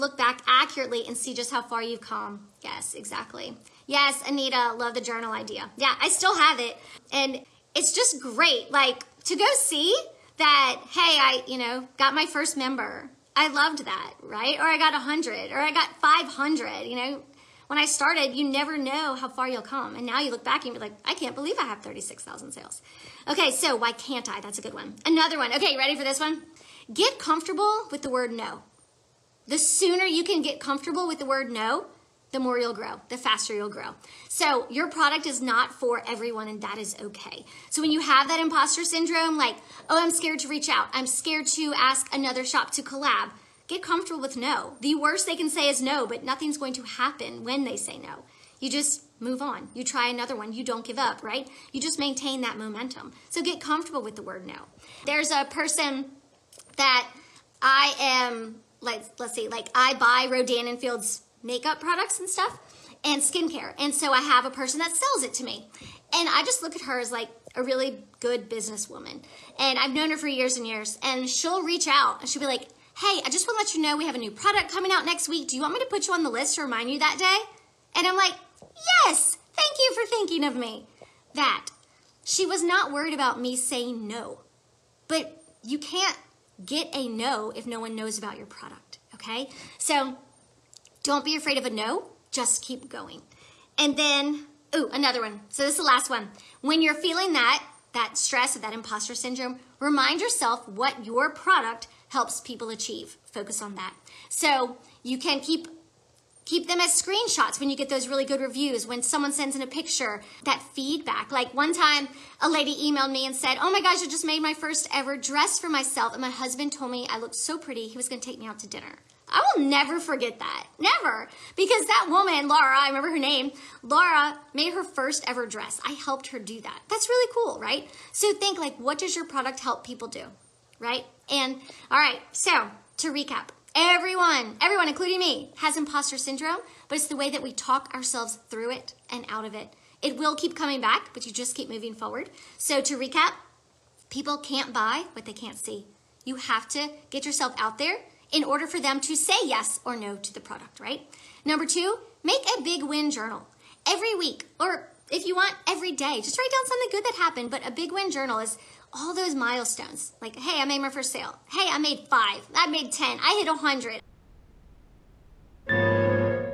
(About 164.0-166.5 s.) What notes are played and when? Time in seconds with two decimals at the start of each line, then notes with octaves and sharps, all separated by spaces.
165.69 G#2 B2 F3 A#3 B3 C5 C#5 A6